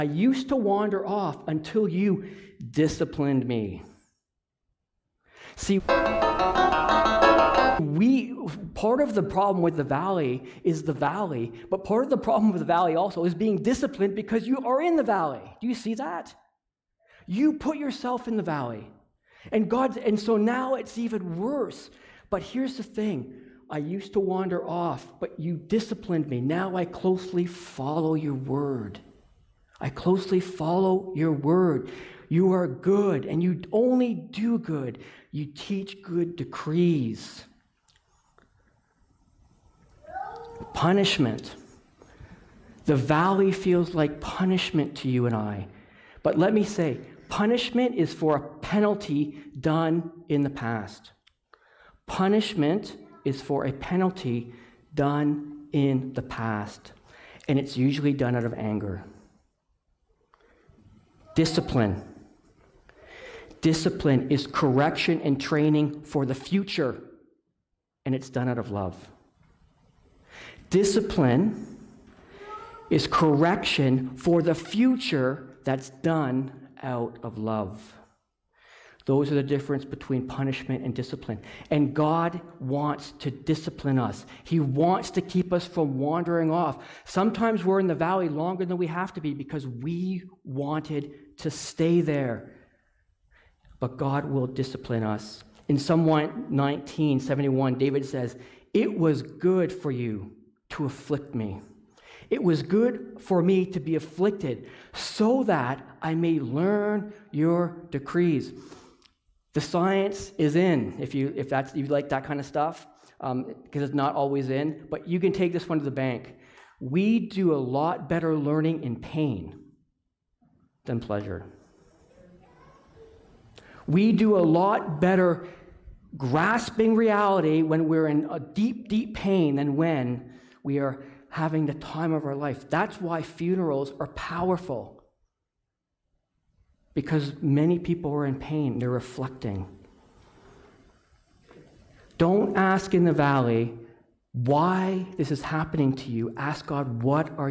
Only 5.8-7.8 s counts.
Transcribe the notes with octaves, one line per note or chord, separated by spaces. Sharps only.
C#4 E4 C5
A3
D#4 A4
F#3
C4 F#4
D#3
A3 D#4
A3
C#4 E4 A4 C#5
D#3
F#3 C4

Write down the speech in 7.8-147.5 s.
we, part of the problem with the valley is the valley, but part of the problem with the valley also is being disciplined because you are in the valley. Do you see that? You put yourself in the valley. And God, and so now it's even worse. But here's the thing I used to wander off, but you disciplined me. Now I closely follow your word. I closely follow your word. You are good, and you only do good. You teach good decrees. Punishment. The valley feels like punishment to you and I. But let me say, punishment is for a penalty done in the past. Punishment is for a penalty done in the past, and it's usually done out of anger. Discipline. Discipline is correction and training for the future, and it's done out of love. Discipline is correction for the future that's done out of love. Those are the difference between punishment and discipline. And God wants to discipline us. He wants to keep us from wandering off. Sometimes we're in the valley longer than we have to be because we wanted to stay there. But God will discipline us. In Psalm 19, 71, David says, It was good for you to afflict me. It was good for me to be afflicted so that I may learn your decrees. The science is in, if you, if that's, you like that kind of stuff, because um, it's not always in, but you can take this one to the bank. We do a lot better learning in pain than pleasure. We do a lot better grasping reality when we're in a deep, deep pain than when we are having the time of our life. That's why funerals are powerful because many people are in pain. They're reflecting. Don't ask in the valley why this is happening to you. Ask God, what are